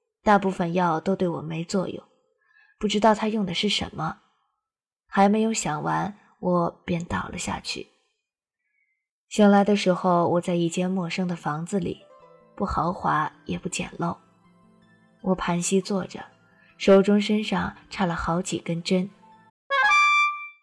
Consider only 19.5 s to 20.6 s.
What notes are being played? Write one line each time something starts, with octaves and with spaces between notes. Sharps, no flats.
C#5
C5
G#5
D6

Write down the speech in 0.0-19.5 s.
大部分药都对我没作用。不知道他用的是什么，还没有想完，我便倒了下去。醒来的时候，我在一间陌生的房子里，不豪华也不简陋。我盘膝坐着，手中身上插了好几根针，